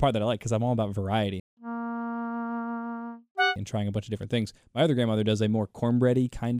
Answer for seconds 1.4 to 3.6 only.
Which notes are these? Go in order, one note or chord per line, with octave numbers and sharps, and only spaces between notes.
A#3
G4 F#5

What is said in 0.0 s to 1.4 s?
part that I like because I'm all about variety